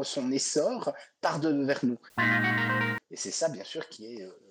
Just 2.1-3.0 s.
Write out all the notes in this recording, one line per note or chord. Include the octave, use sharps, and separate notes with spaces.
A#2 G#3 D#4 F4
F4
F#4
A#4
C5
A#4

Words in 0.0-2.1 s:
son essor par devers nous.